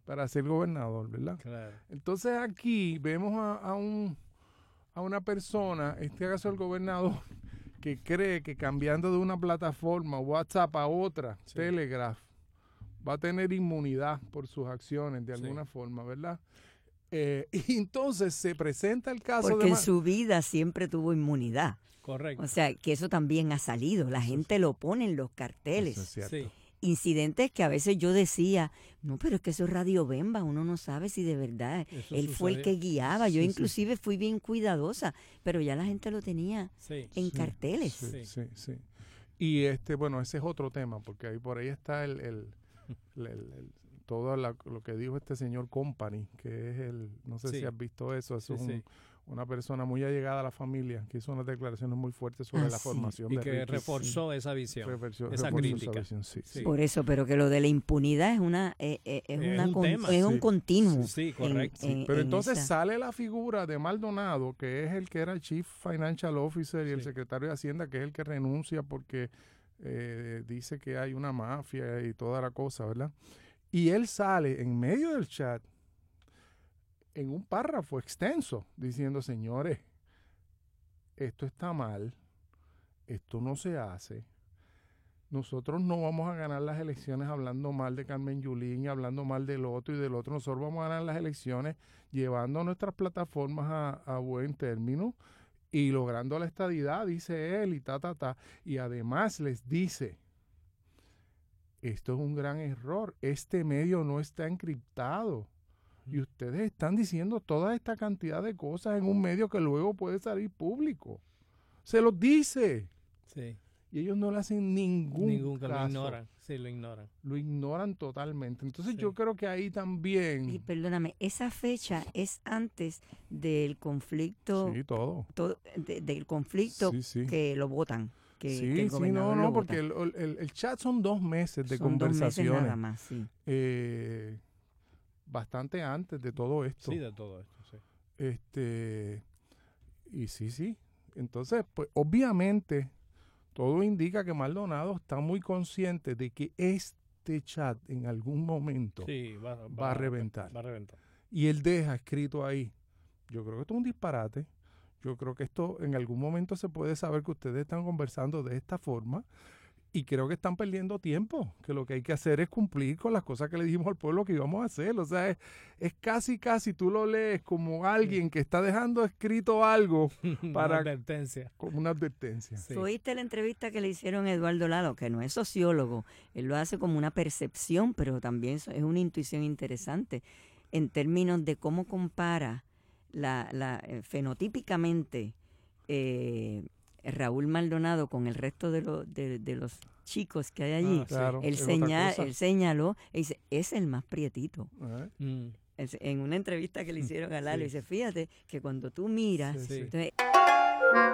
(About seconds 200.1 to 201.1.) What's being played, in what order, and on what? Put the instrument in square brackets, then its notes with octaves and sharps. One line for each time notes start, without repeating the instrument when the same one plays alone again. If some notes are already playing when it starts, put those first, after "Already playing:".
[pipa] B3 [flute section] G5
[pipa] G#3 F#4 [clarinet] F5
[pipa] D4 G#5
[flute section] A#4 C5 F6
[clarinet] A#3 [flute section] F#4 B4 C6